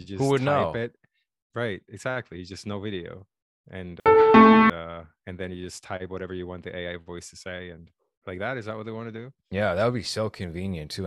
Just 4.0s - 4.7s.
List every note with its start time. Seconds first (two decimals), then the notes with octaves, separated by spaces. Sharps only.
4.06 A4
4.34 A3